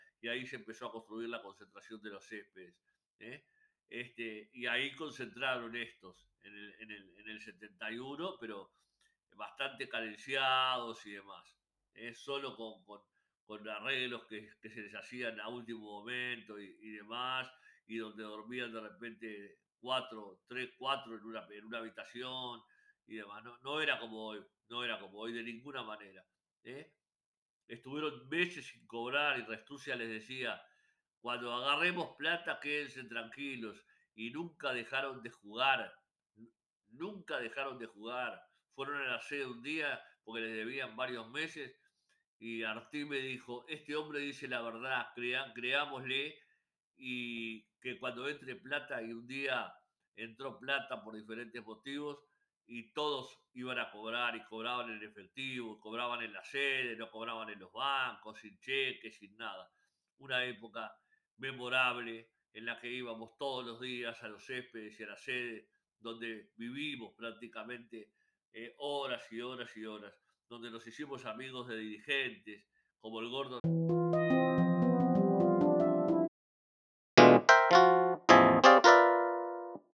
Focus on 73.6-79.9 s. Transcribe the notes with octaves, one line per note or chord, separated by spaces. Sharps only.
E3
F4
D#5
C4
F3
B3
C4
G3
F4
D4
E5
E4
B2 E3 G#3 A3 D4 F4
A#4 C5 E5 G5
F3 F4 F#4
A1 E2 F3 D#5 E5 G#5
C4 G4 G#4 C#5 D5 F5
F4 A#4 B4 D5 E5